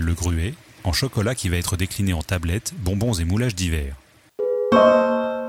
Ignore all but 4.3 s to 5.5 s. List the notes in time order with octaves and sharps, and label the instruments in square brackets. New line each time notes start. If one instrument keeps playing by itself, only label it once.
[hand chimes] G#4 B4
[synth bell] A#3 [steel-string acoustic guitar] C5 [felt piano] D#5 C#6 [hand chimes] A5 E6 F6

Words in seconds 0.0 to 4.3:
le gruet, en chocolat qui va être décliné en tablettes, bonbons et moulages divers.